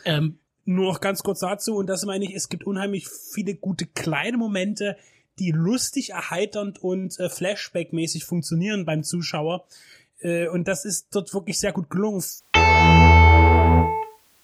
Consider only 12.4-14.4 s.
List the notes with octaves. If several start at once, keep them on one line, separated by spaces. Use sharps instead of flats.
E2 A4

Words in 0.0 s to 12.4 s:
Ähm, nur noch ganz kurz dazu, und das meine ich, es gibt unheimlich viele gute kleine Momente, die lustig, erheiternd und äh, Flashback-mäßig funktionieren beim Zuschauer. Äh, und das ist dort wirklich sehr gut gelungen